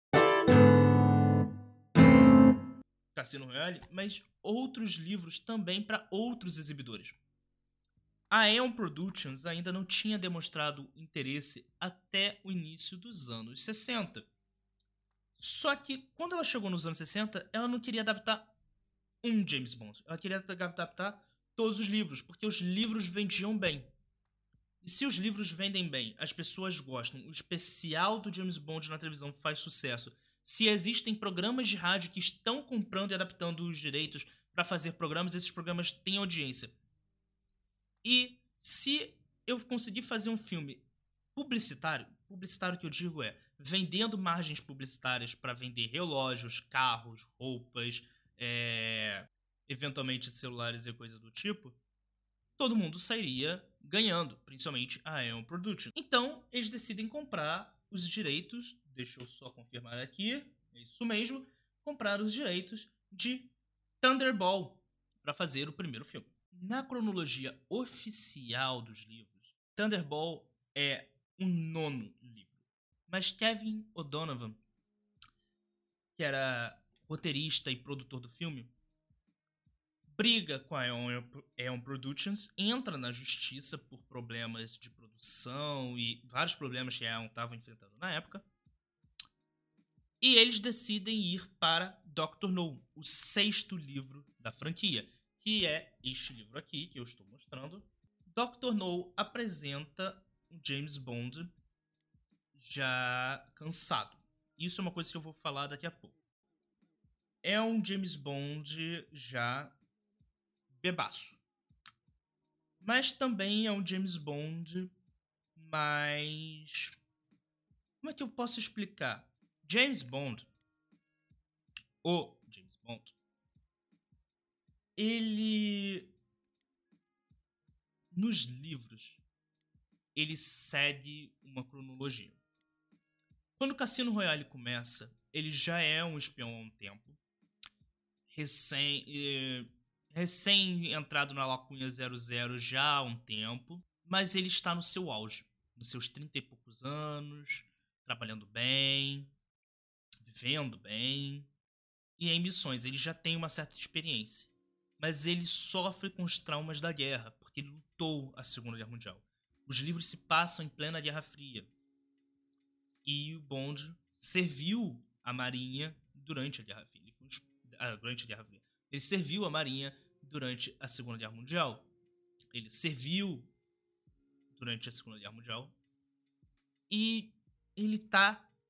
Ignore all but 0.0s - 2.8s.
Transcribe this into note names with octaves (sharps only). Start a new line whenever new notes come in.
E4 F4 G4 A4 D5 F#5
G#2 D3 B3
E2 G2 C3 A3 C4 C#4